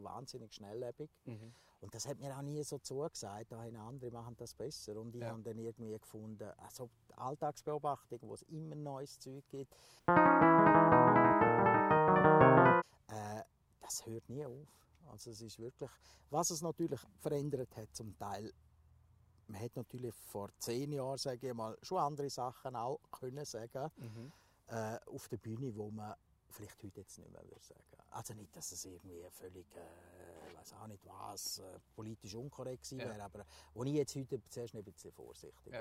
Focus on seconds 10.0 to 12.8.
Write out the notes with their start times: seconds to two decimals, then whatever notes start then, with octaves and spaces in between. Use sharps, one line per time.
10.08 F3
10.16 D#4
10.26 C#4
10.41 E3 E4
10.59 G#3
10.66 D#4
10.75 E3
10.92 B2 D#4
11.07 G#3
11.16 E4
11.25 D#4
11.41 A#2 A4
11.58 G3
11.66 A4
11.74 D#4
11.91 D#3 D#5
12.08 F#3
12.16 D5
12.24 D#3
12.41 C3 C#5
12.57 F3
12.65 B4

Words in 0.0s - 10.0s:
wahnsinnig schnelllebig. Mhm. Und das hat mir auch nie so zugesagt, da haben andere machen das besser. Und ich ja. habe dann irgendwie gefunden, also Alltagsbeobachtung, wo es immer neues Zeug gibt,